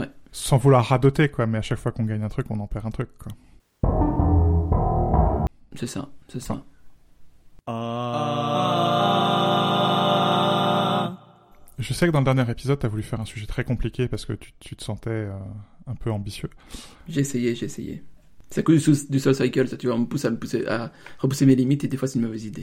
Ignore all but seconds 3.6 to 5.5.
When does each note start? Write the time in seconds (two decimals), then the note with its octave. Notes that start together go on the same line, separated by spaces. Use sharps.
3.83 E1
4.01 D4
4.19 E2
4.71 D#1
5.13 G#1
5.25 D2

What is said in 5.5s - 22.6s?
C'est ça, c'est ça. Je sais que dans le dernier épisode, t'as voulu faire un sujet très compliqué parce que tu, tu te sentais euh, un peu ambitieux. J'ai essayé, j'ai essayé. C'est à cause du, sous- du Soul Cycle, ça, tu vois, on me pousse à me pousser, à repousser mes limites et des fois c'est une mauvaise idée.